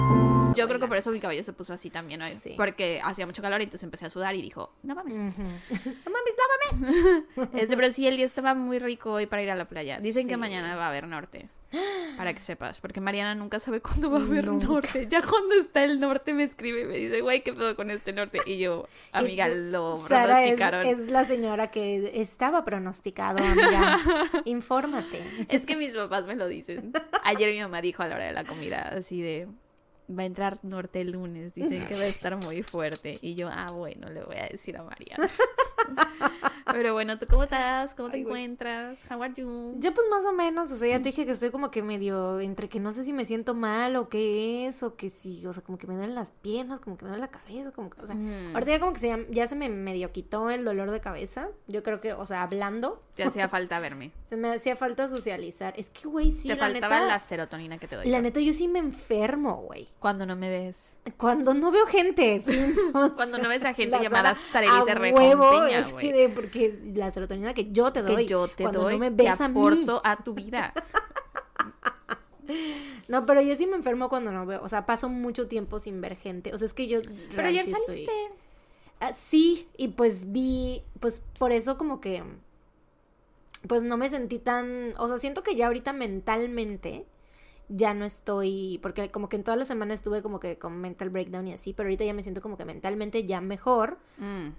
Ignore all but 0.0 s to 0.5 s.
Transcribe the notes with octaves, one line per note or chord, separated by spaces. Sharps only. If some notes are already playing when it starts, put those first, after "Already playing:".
Already playing: C2 C6
B2 A3 C4 F4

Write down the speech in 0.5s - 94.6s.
yo güey, creo que por eso mi cabello se puso así también hoy, Sí. porque hacía mucho calor y entonces empecé a sudar y dijo, "No mames." No mames, lávame. Este, pero sí, el día estaba muy rico hoy para ir a la playa. Dicen Sí. que mañana va a haber norte. Para que sepas, porque Mariana nunca sabe cuándo va a haber Nunca. norte. Ya cuando está el norte me escribe y me dice, güey, ¿qué pedo con este norte? Y yo, amiga, lo Sara es, pronosticaron. Es... es la señora que estaba pronosticado, amiga. Infórmate. que mis papás me lo dicen. Ayer mi mamá dijo a la hora de la comida, así de, va a entrar norte el lunes, dicen que va a estar muy fuerte. Y yo, ah, bueno, le voy a decir a Mariana. Pero bueno, ¿tú cómo estás? ¿Cómo te Ay, encuentras? How are you? Yo pues más o menos, o sea, ya te dije que estoy como que medio entre que no sé si me siento mal o qué es, o que sí, o sea, como que me duelen las piernas, como que me duele la cabeza, como que, o sea, Mm. ahorita ya como que se, ya, se me medio quitó el dolor de cabeza, yo creo que, o sea, hablando, Te hacía falta verme. se me hacía falta socializar, es que, güey, sí, te la faltaba neta, la serotonina que te doy. la yo. neta, yo sí me enfermo, güey, Cuando no me ves. cuando no veo gente, Cuando sea, no ves a gente la llamada Sara Sarely a se huevo, recompeña, así güey. La serotonina que yo te doy, Que yo te cuando doy, no me te ves a mí. aporto a tu vida. No, pero yo sí me enfermo cuando no veo, o sea, paso mucho tiempo sin ver gente. O sea, es que yo Pero ayer sí saliste. estoy. Ah, sí, y pues vi, pues por eso como que pues no me sentí tan, o sea, siento que ya ahorita mentalmente ya no estoy, porque como que en toda la semana estuve como que con mental breakdown y así, pero ahorita ya me siento como que mentalmente ya mejor, Mm.